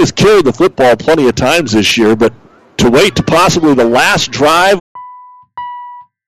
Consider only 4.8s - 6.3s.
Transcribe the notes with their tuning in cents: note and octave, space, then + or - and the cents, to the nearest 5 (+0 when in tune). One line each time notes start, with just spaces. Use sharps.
B5 +10
B5 -20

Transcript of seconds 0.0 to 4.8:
has carried the football plenty of times this year, but to wait to possibly the last drive